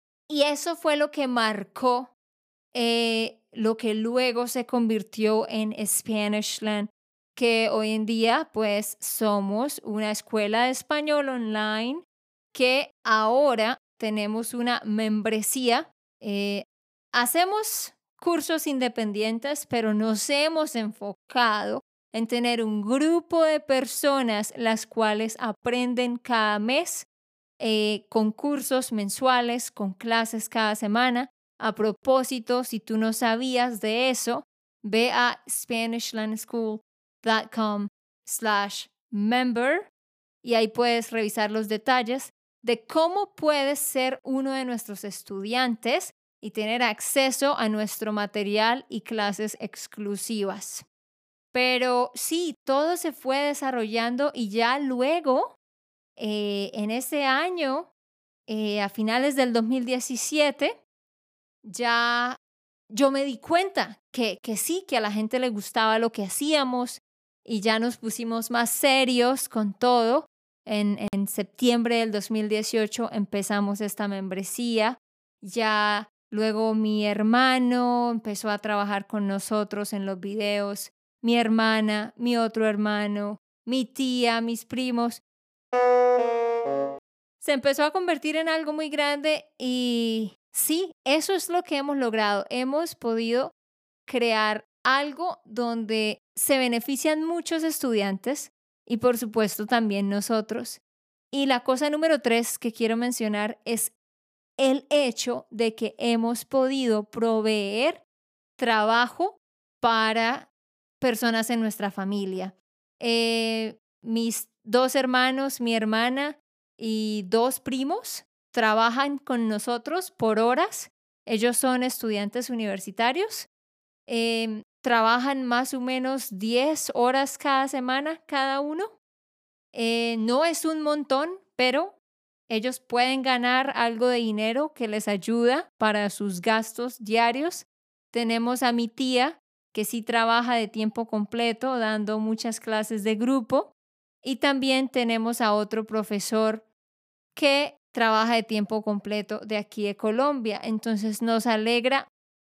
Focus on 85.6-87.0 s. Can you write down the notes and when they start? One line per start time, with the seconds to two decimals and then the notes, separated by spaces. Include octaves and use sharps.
85.73 B3
86.18 A#3
86.65 C#3